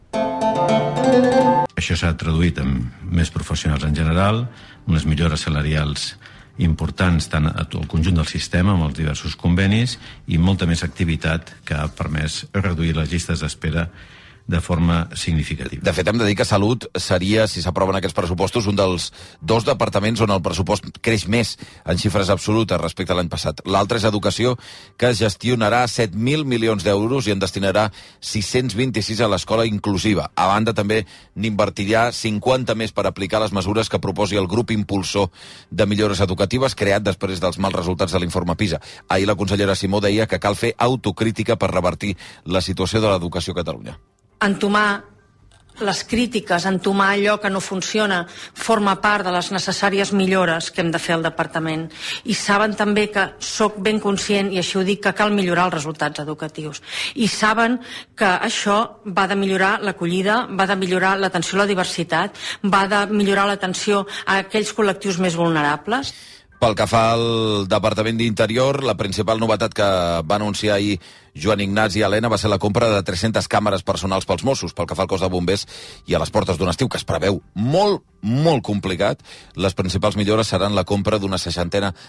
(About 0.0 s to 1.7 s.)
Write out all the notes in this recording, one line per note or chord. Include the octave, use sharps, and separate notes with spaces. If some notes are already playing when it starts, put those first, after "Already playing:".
F2 A3
A3
D3 F3
A3
F2 B3
C4
B3
B3
C4
D3 F3 B3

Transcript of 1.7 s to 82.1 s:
Això s'ha traduït en més professionals en general, unes millores salarials importants tant a tot el conjunt del sistema amb els diversos convenis i molta més activitat que ha permès reduir les llistes d'espera de forma significativa. De fet, hem de dir que Salut seria, si s'aproven aquests pressupostos, un dels dos departaments on el pressupost creix més en xifres absolutes respecte a l'any passat. L'altre és Educació, que gestionarà 7.000 milions d'euros i en destinarà 626 a l'escola inclusiva. A banda, també n'invertirà 50 més per aplicar les mesures que proposi el grup impulsor de millores educatives creat després dels mals resultats de l'informe PISA. Ahir la consellera Simó deia que cal fer autocrítica per revertir la situació de l'educació a Catalunya entomar les crítiques, entomar allò que no funciona, forma part de les necessàries millores que hem de fer al departament. I saben també que sóc ben conscient, i així ho dic, que cal millorar els resultats educatius. I saben que això va de millorar l'acollida, va de millorar l'atenció a la diversitat, va de millorar l'atenció a aquells col·lectius més vulnerables. Pel que fa al Departament d'Interior, la principal novetat que va anunciar ahir Joan Ignasi Helena va ser la compra de 300 càmeres personals pels Mossos, pel que fa al cos de bombers i a les portes d'un estiu que es preveu molt, molt complicat. Les principals millores seran la compra d'una seixantena